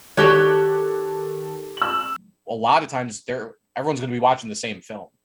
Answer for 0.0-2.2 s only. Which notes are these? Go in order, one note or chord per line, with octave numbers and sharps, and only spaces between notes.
D#3 F#4 G4 A4 C#5 F#6
E6 F#7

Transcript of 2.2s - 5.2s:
a lot of times they're everyone's going to be watching the same film